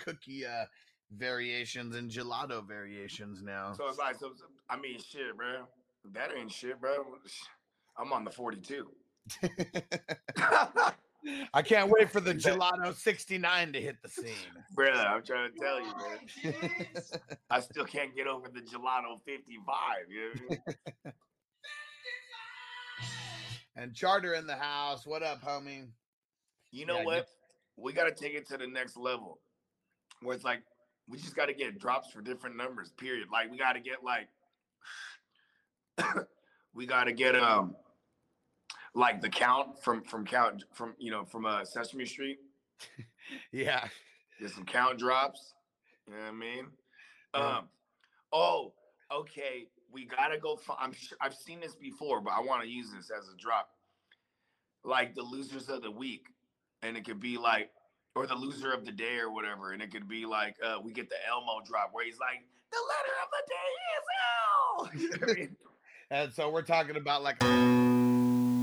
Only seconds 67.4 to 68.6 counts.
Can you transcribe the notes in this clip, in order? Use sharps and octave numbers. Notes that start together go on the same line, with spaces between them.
B2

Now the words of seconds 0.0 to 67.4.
cookie uh variations and gelato variations now. So it's like, so, so- I mean, shit, bro. That ain't shit, bro. I'm on the 42. I can't wait for the gelato 69 to hit the scene. Bro, I'm trying to tell you, man. I still can't get over the gelato 55. You know what I mean? And Charter in the house. What up, homie? You know Yeah, what? We got to take it to the next level where it's like, we just got to get drops for different numbers, period. Like, we got to get like, we got to get, um, like the Count from from Count from you know from uh, Sesame Street. Yeah. There's some Count drops. You know what I mean? Yeah. Um. Oh, okay. We gotta go. fi- I'm sure I've seen this before, but I want to use this as a drop. Like the losers of the week, and it could be like, or the loser of the day, or whatever, and it could be like, uh, we get the Elmo drop where he's like, the letter of the day is L. You know what I mean? And so we're talking about like